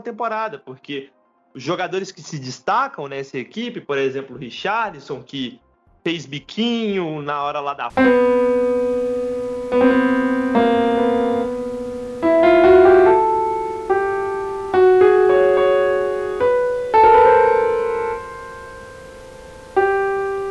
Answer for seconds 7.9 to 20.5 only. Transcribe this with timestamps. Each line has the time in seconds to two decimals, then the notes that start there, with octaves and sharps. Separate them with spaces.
7.97 C4
8.04 B3
9.72 B3
9.81 C4
9.91 B3
10.55 A#3
10.97 B3
12.23 E4
12.43 F4
12.64 F#4
12.85 G4
13.06 A4
13.90 G4
14.74 F#4
15.01 G#4
15.29 C#5
15.57 C#5
16.40 B4
16.94 A4
17.03 A#4
17.14 B4
17.25 C5
19.76 G4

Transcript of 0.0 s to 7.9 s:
temporada, porque os jogadores que se destacam nessa equipe, por exemplo, o Richarlison, que fez biquinho na hora lá da